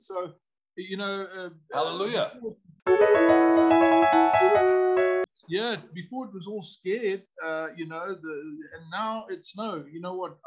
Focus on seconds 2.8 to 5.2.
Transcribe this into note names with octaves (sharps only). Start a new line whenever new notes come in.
F#4 A4 C#5
G#4
B4 D#5
G#4
E4 C#5 E5
D#5 F#5
D#5 F#5
E5 G#5
C#5 E5
E5 G#5
E5 G#5
E4 F#5 A5
E5 G#5
F#4
G#4
F#4 D#5 F#5
C#5 E5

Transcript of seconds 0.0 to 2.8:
So you know uh, Hallelujah. before-